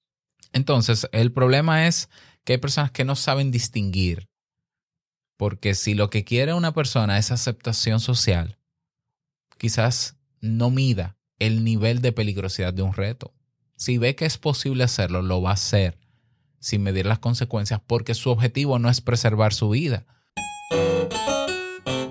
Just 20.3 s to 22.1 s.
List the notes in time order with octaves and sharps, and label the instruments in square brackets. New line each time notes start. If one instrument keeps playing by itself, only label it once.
[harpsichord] G#5
F#2 E3
A3 A4
C#4 D#5
F#4
C3 A3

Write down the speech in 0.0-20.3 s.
Entonces, el problema es que hay personas que no saben distinguir, porque si lo que quiere una persona es aceptación social, quizás no mida el nivel de peligrosidad de un reto. Si ve que es posible hacerlo, lo va a hacer sin medir las consecuencias, porque su objetivo no es preservar su vida